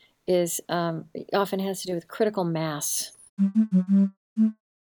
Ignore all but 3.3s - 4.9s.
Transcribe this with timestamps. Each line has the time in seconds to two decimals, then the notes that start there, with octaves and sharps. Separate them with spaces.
3.38 G3
3.55 A3
3.72 F#3
3.88 G3
4.37 A3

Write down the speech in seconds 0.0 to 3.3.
is um, often has to do with critical mass.